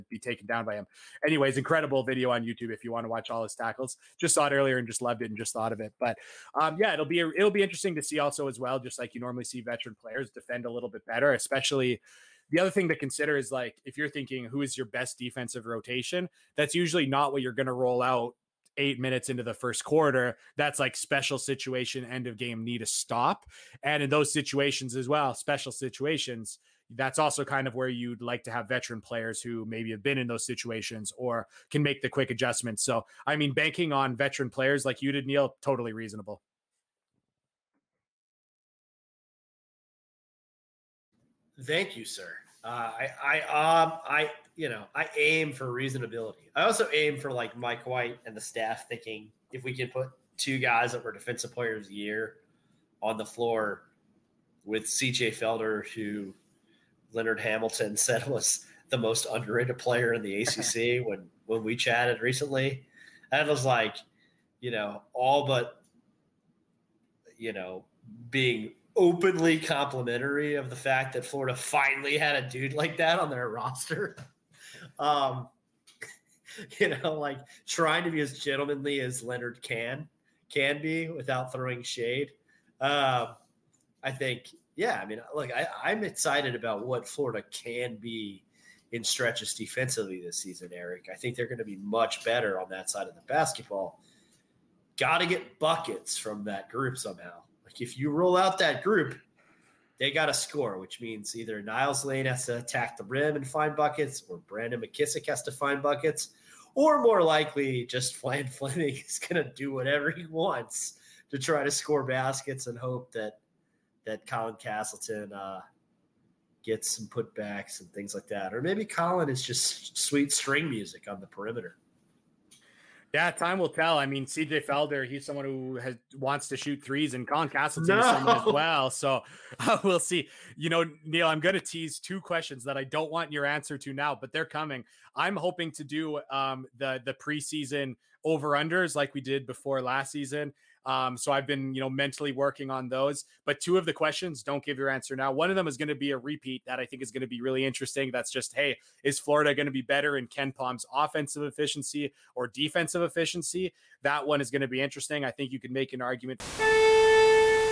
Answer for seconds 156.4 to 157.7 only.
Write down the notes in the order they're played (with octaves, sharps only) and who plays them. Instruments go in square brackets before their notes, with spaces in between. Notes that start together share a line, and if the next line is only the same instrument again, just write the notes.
[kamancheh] A4